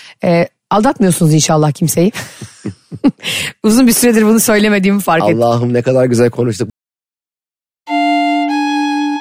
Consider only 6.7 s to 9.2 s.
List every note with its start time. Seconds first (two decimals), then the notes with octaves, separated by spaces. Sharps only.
7.88 D4 F5
8.50 G#5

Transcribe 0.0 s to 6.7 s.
Ee, aldatmıyorsunuz inşallah kimseyi. Uzun bir süredir bunu söylemediğimi fark ettim. Allah'ım ne kadar güzel konuştuk.